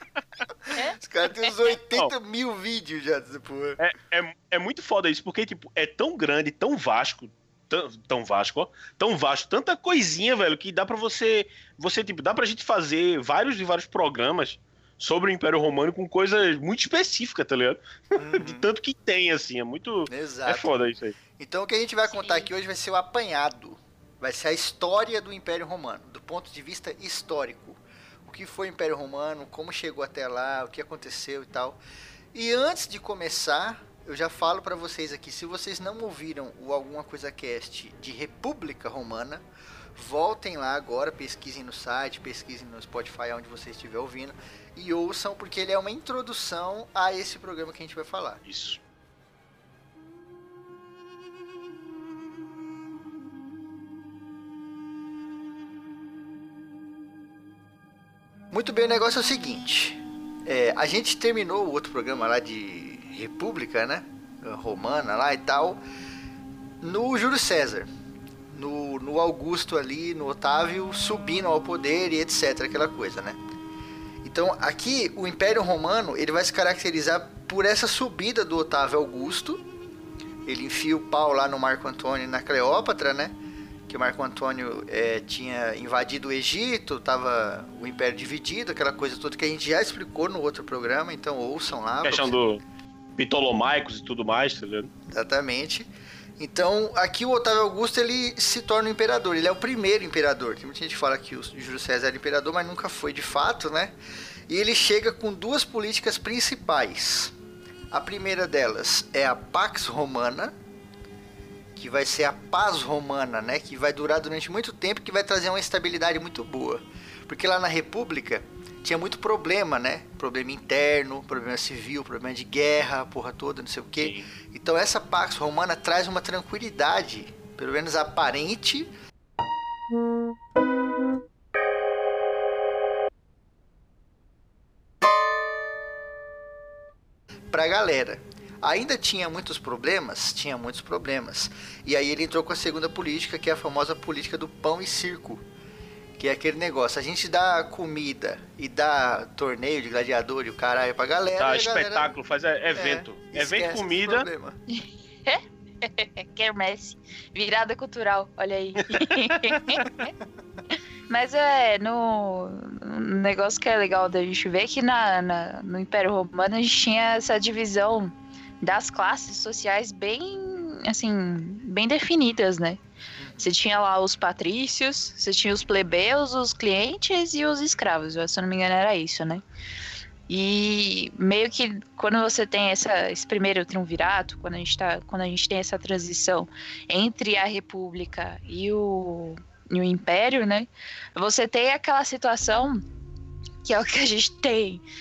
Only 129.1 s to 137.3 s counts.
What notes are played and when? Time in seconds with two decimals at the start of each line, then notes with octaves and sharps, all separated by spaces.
129.39 A#5
129.89 A#3
130.56 C4 D#4 B4
130.96 C4
131.54 G#4 C5 C#5 D#5 F#5 G5
135.02 A4 D5 D#5 C6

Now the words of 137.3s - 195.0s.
pra galera. Ainda tinha muitos problemas? Tinha muitos problemas. E aí ele entrou com a segunda política, que é a famosa política do pão e circo. Que é aquele negócio, a gente dá comida e dá torneio de gladiador e o caralho pra galera. Tá, e a galera- espetáculo, faz evento. É, evento, comida. Quermesse. Virada cultural, olha aí. Mas é, no um negócio que é legal da gente ver é que na, na- no Império Romano a gente tinha essa divisão das classes sociais bem, assim, bem definidas, né? Você tinha lá os patrícios, você tinha os plebeus, os clientes e os escravos. Se eu não me engano era isso, né? E meio que quando você tem essa, esse primeiro triunvirato, quando a, gente tá, quando a gente tem essa transição entre a república e o, e o império, né? Você tem aquela situação que é o que a gente tem,